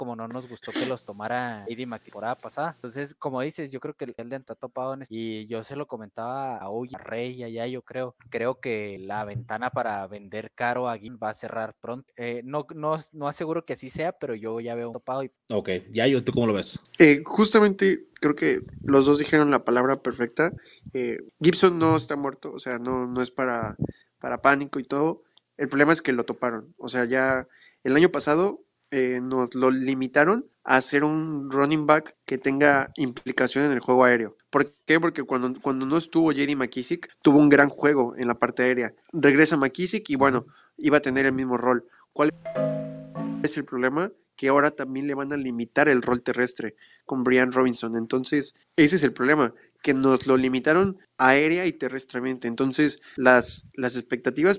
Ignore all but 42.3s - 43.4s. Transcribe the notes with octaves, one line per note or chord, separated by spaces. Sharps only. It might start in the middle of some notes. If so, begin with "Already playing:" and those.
Already playing: E3
E5
D#3 G#3 C4 C5 D#5
E3 A3 C#4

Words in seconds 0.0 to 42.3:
como no nos gustó que los tomara Eddie la temporada pasada. Entonces, como dices, yo creo que el está topado en y yo se lo comentaba a Uy, a Rey, allá yo creo. Creo que la ventana para vender caro a Gin va a cerrar pronto. Eh, no, no, no aseguro que así sea, pero yo ya veo un topado. Y... Ok, ya yo, ¿tú cómo lo ves? Eh, justamente creo que los dos dijeron la palabra perfecta. Eh, Gibson no está muerto, o sea, no, no es para, para pánico y todo. El problema es que lo toparon. O sea, ya el año pasado eh, nos lo limitaron hacer un running back que tenga implicación en el juego aéreo. ¿Por qué? Porque cuando, cuando no estuvo JD McKissick, tuvo un gran juego en la parte aérea. Regresa McKissick y bueno, iba a tener el mismo rol. ¿Cuál